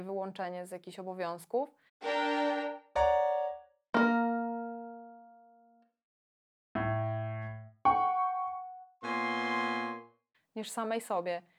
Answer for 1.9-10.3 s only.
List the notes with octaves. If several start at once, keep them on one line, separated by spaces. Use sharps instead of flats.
D4 A#4 G5
C#5 D5 F#5 A#5
A#3 A#4
A2
F#5 G5 C#6
A#2 B3 C#5 G#5 C6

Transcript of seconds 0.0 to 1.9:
wyłączenie z jakichś obowiązków,